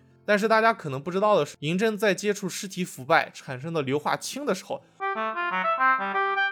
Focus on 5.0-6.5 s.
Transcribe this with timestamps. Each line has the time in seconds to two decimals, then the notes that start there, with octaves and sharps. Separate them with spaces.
5.01 G4
5.15 A3
5.35 F4
5.51 F#3
5.64 E5
5.79 C4
6.00 G3
6.14 G4
6.36 G5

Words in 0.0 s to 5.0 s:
但是大家可能不知道的是，银针在接触尸体腐败产生的硫化氢的时候，